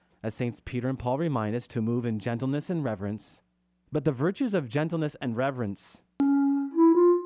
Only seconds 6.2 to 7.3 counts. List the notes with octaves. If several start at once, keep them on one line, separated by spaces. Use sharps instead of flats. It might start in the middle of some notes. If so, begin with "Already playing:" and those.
Already playing: C#4
E4
F4